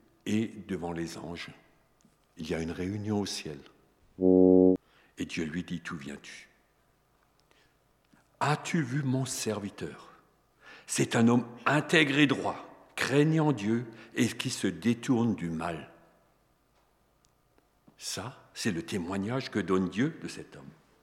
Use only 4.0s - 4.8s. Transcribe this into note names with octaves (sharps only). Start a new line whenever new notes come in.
F#2